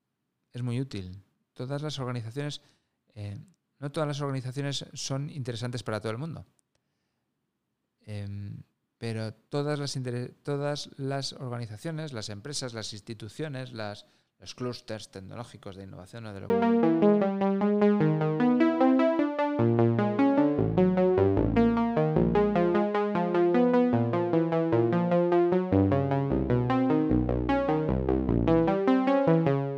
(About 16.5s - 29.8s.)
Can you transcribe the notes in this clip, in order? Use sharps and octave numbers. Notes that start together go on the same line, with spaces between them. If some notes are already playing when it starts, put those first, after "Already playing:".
Already playing: G2 A#3
A#3
E3
G#3
G3
G3
G#3
G#3
D#3
D#3
B3
E4
C4
E4
D4
D4
A#2
A#2
G#3
C#4
D3
A1
F#3
F#3
G2
A1
A#3
A#3
D#3
A#1
G#3
F3
G#3
G#3
F3
F3
B3
B3
A#2
F3
E3
E3
A#2
F3
F3
F3
F#3
G2
C#3
C#3
C2
B2
C4
D#3
B1
B1
C#4
D#3
C2
C2
A#1
E3
G3
C4
C#4
E3
C#3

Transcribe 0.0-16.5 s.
es muy útil. Todas las organizaciones, eh, no todas las organizaciones son interesantes para todo el mundo, em, pero todas las, todas las organizaciones, las empresas, las instituciones, los clústeres tecnológicos de innovación o de lo